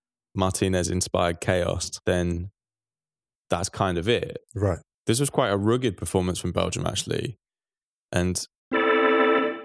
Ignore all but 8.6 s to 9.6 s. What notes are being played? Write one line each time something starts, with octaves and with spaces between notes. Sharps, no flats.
C4 E4 A4 D5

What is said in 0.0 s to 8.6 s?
Martinez inspired chaos, then that's kind of it Right. this was quite a rugged performance from Belgium, actually. And